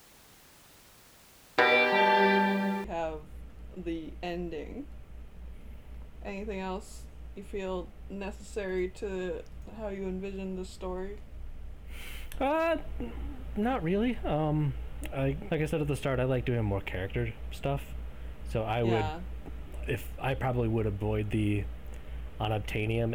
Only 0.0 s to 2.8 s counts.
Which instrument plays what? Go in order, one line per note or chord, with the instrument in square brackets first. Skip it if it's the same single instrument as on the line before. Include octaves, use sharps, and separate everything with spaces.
[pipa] B2 [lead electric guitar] G4
[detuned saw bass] G3 [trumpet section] A5